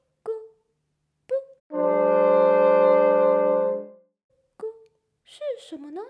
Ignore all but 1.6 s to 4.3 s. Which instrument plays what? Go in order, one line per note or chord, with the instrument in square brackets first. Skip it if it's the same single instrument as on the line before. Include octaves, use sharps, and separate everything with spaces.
[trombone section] F#3 G#3 D4 C5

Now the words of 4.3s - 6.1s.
谷，是什么呢？